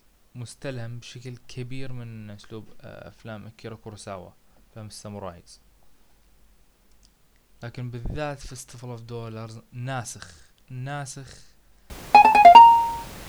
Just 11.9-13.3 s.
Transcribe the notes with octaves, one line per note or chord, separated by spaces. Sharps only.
G#5
A5
G#5
F5
A#5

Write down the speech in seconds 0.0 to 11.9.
مستلهم بشكل كبير من أسلوب أفلام اكيرا كوروساوا أفلام ال samurais. لكن بالذات Fistful of Dollars ناسخ ناسخ